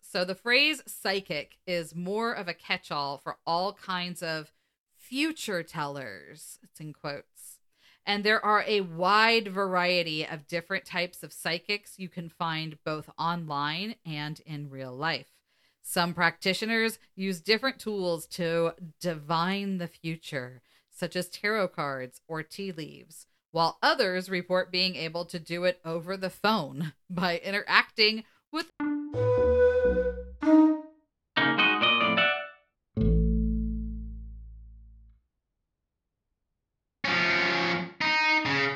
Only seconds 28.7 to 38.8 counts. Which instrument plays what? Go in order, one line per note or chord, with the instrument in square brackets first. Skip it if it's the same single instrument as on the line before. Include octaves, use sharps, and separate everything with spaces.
[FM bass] D4
[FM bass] A2 [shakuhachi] B4
[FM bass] D#2
B1
[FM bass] D4 [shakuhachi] D#4
[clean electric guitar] C#3 A#3 D#4
G#3 D#4 F#4 D#5
A#2 D5 D#5
F2 A2 D5
D5 E5 F#5
[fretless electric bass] A1 A2
[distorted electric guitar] F3 C#4
D#4
C#3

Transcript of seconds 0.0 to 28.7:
So the phrase psychic is more of a catch all for all kinds of future tellers. It's in quotes. And there are a wide variety of different types of psychics you can find both online and in real life. Some practitioners use different tools to divine the future, such as tarot cards or tea leaves, while others report being able to do it over the phone by interacting with